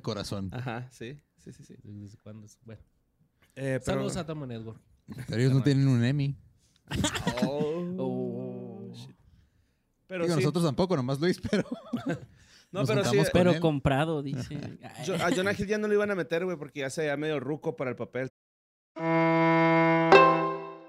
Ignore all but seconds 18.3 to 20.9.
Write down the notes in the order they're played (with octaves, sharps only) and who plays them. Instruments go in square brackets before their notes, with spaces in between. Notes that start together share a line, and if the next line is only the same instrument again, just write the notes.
[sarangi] E3
[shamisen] G4 C5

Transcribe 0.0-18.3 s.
corazón. Ajá, sí, sí, sí, sí. ¿Desde cuándo es? Bueno. Eh, pero- Saludos a Tom Network. Pero ellos no tienen un Emmy. Oh, Oh. shit. Pero Digo, sí. nosotros tampoco, nomás Luis, pero. No, nos pero sí. Pero él. comprado, dice. Yo- a Jonah Hill ya no lo iban a meter, güey, porque ya se veía medio ruco para el papel